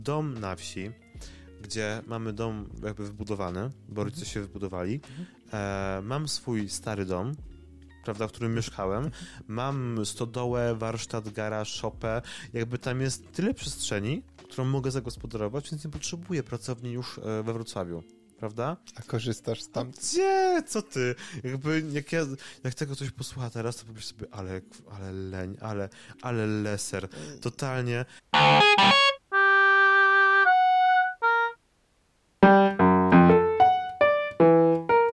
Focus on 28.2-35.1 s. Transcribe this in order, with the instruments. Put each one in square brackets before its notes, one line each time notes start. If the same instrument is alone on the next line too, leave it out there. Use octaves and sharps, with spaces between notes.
[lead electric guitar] D2
G#4
A#2 G3
C#5
[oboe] G4
F#5
A#4
[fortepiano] G3
F#2
F2
A4
F#5
D5
E3
A#4